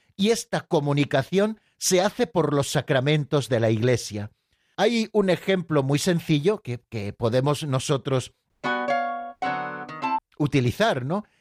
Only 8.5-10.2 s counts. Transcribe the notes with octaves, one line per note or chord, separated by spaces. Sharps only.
G3 B3 F#4 F#5 G#5
C#5 F5
D3 F#3 B3 C4 F#5
D#3
C4 E4 A5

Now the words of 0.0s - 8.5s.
y esta comunicación se hace por los sacramentos de la Iglesia. Hay un ejemplo muy sencillo que, podemos nosotros